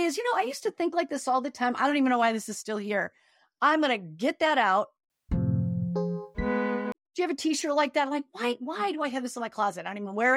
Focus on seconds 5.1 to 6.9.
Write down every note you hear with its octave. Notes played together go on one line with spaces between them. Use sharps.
F#2 A2 C3 F3
G#4 C5
G#3 A3 B3 B6